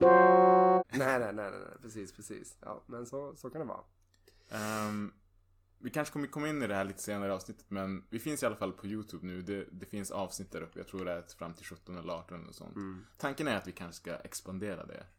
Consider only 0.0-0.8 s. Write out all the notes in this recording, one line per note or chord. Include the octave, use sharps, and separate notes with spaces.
F#3 F4 F#4 C5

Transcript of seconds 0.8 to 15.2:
Nej, nej, nej, nej, precis, precis. Ja, men så, så kan det vara. Ehm, vi kanske kommer komma in i det här lite senare i avsnittet, men vi finns i alla fall på YouTube nu. Det, det finns avsnitt där uppe. Jag tror det är fram till 17 eller 18 och sånt. Tanken är att vi kanske ska expandera det